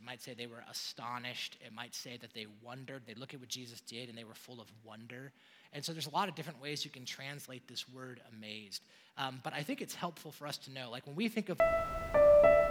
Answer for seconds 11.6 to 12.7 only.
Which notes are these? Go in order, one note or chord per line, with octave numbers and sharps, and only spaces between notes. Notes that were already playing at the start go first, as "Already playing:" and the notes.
Already playing: E5
D5
E5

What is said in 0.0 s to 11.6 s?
It might say they were astonished. It might say that they wondered. They look at what Jesus did and they were full of wonder. And so there's a lot of different ways you can translate this word amazed. Um, but I think it's helpful for us to know, like when we think of